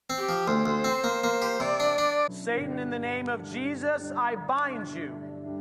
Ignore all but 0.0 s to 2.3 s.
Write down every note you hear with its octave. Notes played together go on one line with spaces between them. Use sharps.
C4
G4
F3
D2 C5
D2
C4
A#3
A#3
G4
C3 D5
D4
D4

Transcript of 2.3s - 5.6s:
Satan, in the name of Jesus, I bind you.